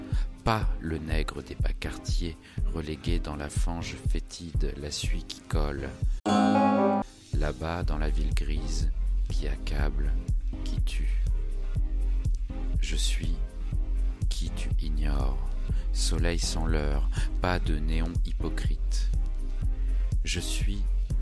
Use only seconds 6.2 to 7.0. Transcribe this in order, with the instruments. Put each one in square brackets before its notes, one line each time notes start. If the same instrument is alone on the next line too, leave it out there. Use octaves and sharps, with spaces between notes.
[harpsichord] G#2 C4
[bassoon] C#4
G3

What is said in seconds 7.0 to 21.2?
là-bas dans la ville grise, qui accable, qui tue. Je suis qui tu ignores, soleil sans l'heure, pas de néon hypocrite. Je suis